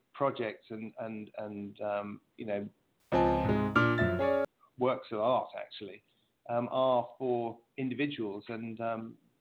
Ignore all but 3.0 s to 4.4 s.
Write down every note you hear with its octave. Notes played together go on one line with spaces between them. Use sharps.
C#2 F3 C4 G#5 A5
G#2 C3 G#3
A#2 D4 D6 F6
F#2 F3 E5 A6
C#4 G#4 C#5 D5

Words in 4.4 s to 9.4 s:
works of art actually um, are for individuals, and um,